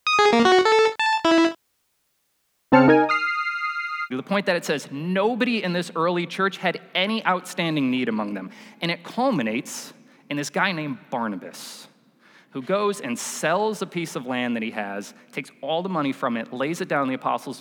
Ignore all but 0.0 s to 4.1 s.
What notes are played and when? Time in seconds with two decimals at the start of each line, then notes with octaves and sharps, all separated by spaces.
0.07 D#6
0.19 G#4
0.33 A#3
0.45 F#4
0.65 A4
0.99 A5
1.25 E4
2.72 C#3 C4 A5 F6 C#7
2.88 D#4 A#4 G#5
3.09 D#6 F6 C7